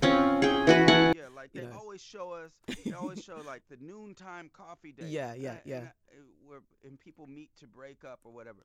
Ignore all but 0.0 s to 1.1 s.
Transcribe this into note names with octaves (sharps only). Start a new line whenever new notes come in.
C4 C#4 F4
G#4 G5
E3 F#4 B4
E4 F#5 G#5 A5